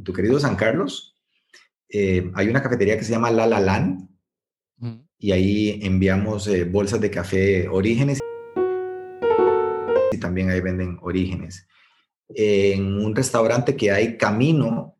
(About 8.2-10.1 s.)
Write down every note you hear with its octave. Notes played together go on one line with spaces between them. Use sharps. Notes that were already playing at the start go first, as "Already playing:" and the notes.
Already playing: A#4
F#4
A#4
A4
F#4
A4
A#4
C5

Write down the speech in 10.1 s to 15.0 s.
y también ahí venden Orígenes. En un restaurante que hay camino